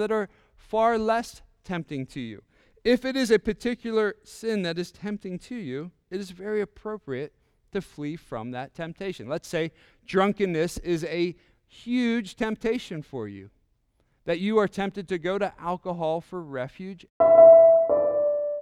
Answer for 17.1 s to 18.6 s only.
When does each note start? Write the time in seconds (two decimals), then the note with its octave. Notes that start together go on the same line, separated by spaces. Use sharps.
17.20 E5
17.38 E5
17.89 D5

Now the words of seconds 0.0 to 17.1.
that are far less tempting to you. If it is a particular sin that is tempting to you, it is very appropriate to flee from that temptation. Let's say drunkenness is a huge temptation for you, that you are tempted to go to alcohol for refuge